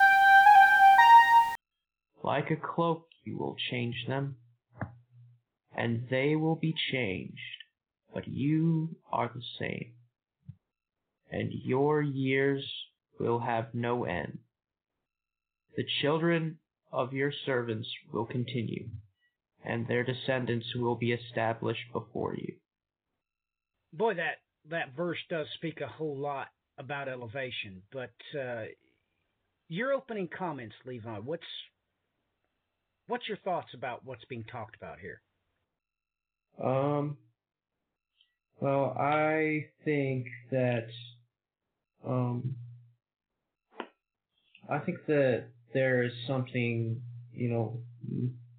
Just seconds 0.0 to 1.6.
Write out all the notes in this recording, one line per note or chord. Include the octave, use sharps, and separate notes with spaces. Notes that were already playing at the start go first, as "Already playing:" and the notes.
Already playing: G5
G#5
G5
A#5